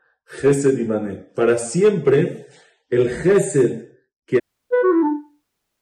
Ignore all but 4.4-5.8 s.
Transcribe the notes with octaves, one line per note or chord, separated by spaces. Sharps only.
B4
F#4
E4
D4